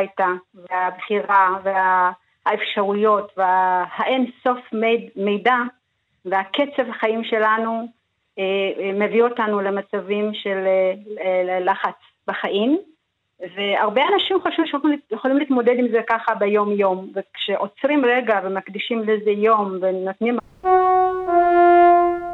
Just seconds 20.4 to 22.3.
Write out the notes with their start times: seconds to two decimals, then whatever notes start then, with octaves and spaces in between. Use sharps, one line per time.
20.65 F#4
21.28 F4